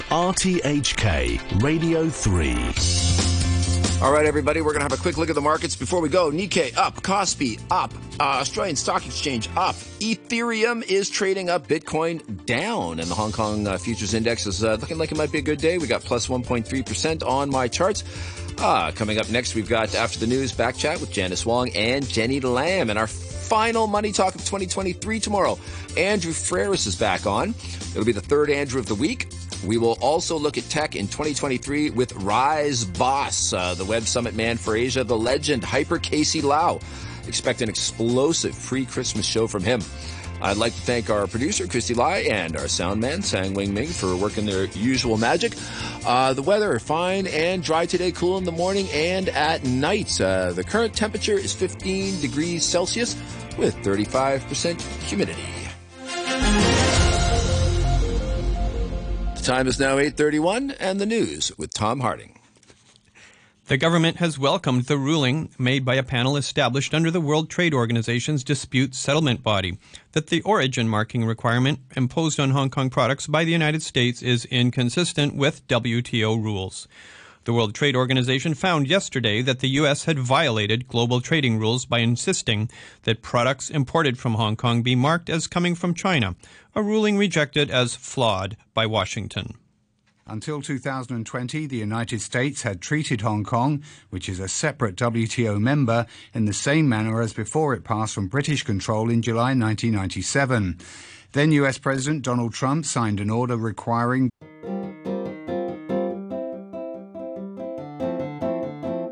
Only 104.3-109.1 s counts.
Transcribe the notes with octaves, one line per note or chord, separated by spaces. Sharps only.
D#3
G3 C4 F4 A#4
D#3
G3 C4 F4 A#4
D#3
G3 C4 F4 A#4
D#3
G3 C4 F4 A#4
G3
C4 E4
G3
C4 E4
G3
C4 E4
G3
C4 E4
D3
F3 A3 C4 E4
D3
F3 A3 C4 E4
D3
F3 A3 C4 E4